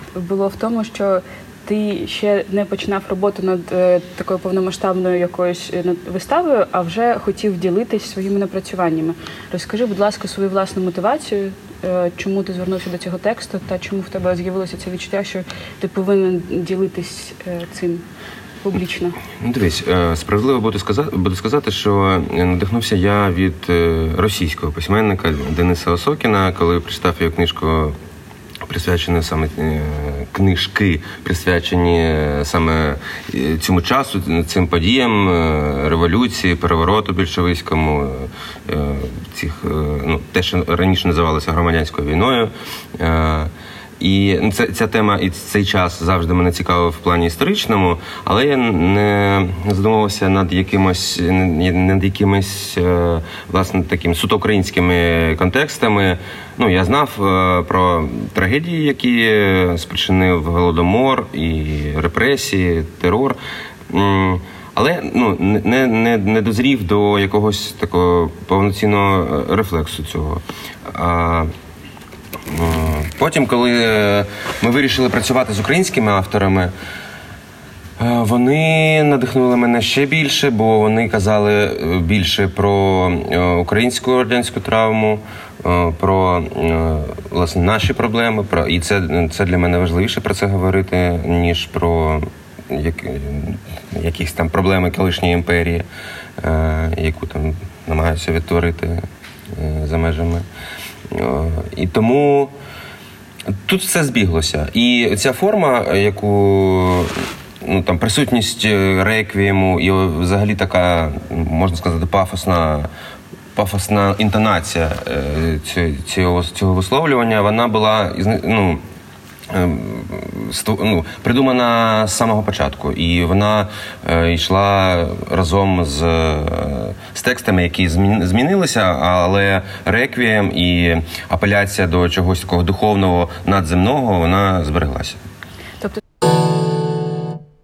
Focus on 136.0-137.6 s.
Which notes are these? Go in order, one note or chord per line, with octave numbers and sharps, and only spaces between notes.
B2 D3 E3 A3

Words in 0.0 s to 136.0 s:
було в тому, що ти ще не починав роботу над е, такою повномасштабною якоюсь над виставою, а вже хотів ділитись своїми напрацюваннями. Розкажи, будь ласка, свою власну мотивацію, чому ти звернувся до цього тексту, та чому в тебе з'явилося це відчуття, що ти повинен ділитись е, цим публічно. Ну, дивись, е, справедливо буду сказати, буду сказати, що е, надихнувся я від е, російського письменника Дениса Осокіна, коли прочитав його книжку. присвячену саме е, книжки, присвячені е, саме е, цьому часу, цим подіям е, революції, перевороту більшовицькому, е, е, цих е, ну те, що раніше називалося громадянською війною. І ну, це, ця тема і цей час завжди мене цікавив в плані історичному, але я не задумувався над якимось над якимись е, власне такими суто українськими контекстами. Ну я знав е, про трагедії, які спричинив голодомор і репресії, терор. Але ну не, не, не дозрів до якогось такого повноцінного рефлексу цього. Потім, коли е, ми вирішили працювати з українськими авторами, е, вони надихнули мене ще більше, бо вони казали е, більше про е, українську орденську травму, е, про е, власне наші проблеми. Про і це, це для мене важливіше про це говорити, ніж про як, якісь там проблеми колишньої імперії, е, яку там намагаються відтворити е, за межами. Е, І тому тут все збіглося. І ця форма, яку ну там присутність е, реквієму, і взагалі така, можна сказати, пафосна. Пафосна інтонація е, цього, цього, висловлювання, вона була ну, ну, придумана з самого початку, і вона е, йшла разом з, е, з текстами, які змінилися, але реквієм і апеляція до чогось такого духовного надземного вона збереглася. Тобто,